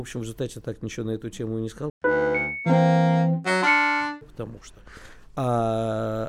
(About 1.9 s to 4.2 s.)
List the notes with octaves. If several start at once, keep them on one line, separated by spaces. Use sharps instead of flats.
D2 D#4 B4
C#7
E3 A#3 C4
F#3
D4 C6 F6 C#7